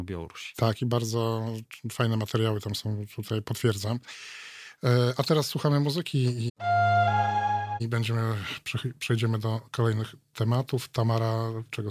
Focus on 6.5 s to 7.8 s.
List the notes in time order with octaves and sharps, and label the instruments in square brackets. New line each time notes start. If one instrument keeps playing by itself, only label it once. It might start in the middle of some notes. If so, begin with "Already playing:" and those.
[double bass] G#2 [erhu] F5
[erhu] G#5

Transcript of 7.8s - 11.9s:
i będziemy, prze- przejdziemy do kolejnych tematów. Tamara, czego